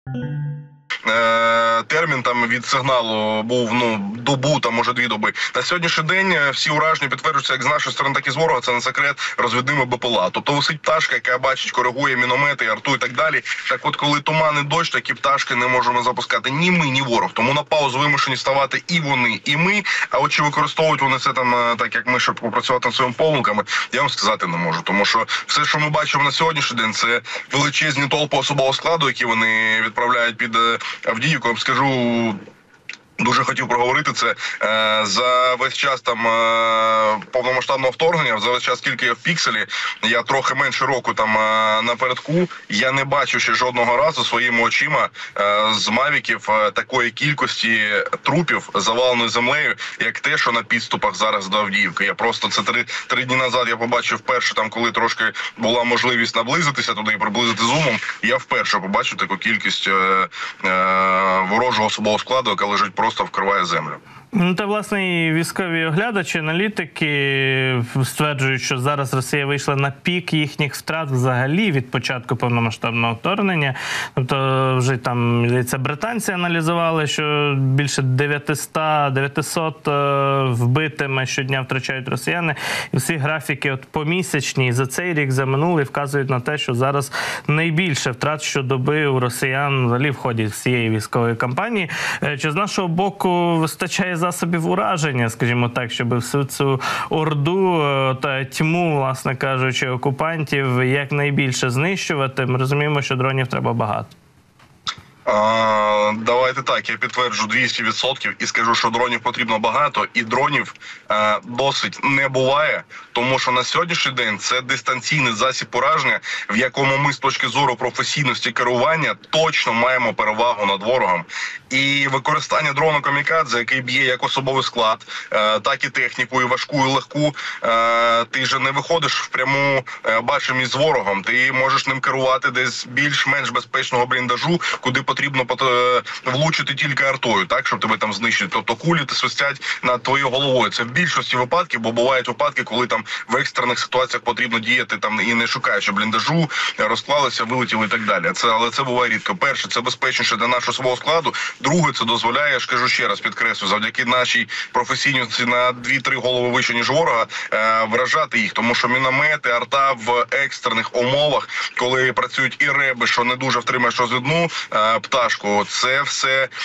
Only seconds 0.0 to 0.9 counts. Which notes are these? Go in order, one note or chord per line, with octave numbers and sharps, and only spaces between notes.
C3
B3
D3